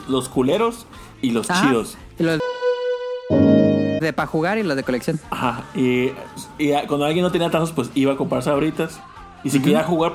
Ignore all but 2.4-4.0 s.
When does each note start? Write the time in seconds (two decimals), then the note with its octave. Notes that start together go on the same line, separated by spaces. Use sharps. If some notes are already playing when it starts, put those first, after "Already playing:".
Already playing: B4
3.29 G#2 D#3 A#3 C#4 D#5